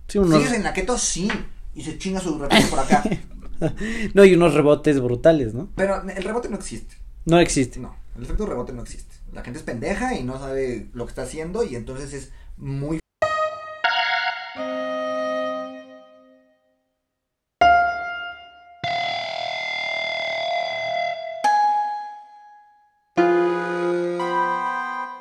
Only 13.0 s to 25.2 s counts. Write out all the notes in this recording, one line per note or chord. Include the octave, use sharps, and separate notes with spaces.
D#5
F5 F#5 A#5 F6 F#6 G#6
C4 D#5
F5
E5 F5
G#5
F3 F4 G#4 B4
B3 C5 G5 B5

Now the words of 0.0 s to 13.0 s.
Sí, unos- ¿Sigues en la keto? Sí. Y se chinga su refresco por acá. No, y unos rebotes brutales, ¿no? Pero el rebote no existe. No existe. No, el efecto rebote no existe. La gente es pendeja y no sabe lo que está haciendo y entonces es muy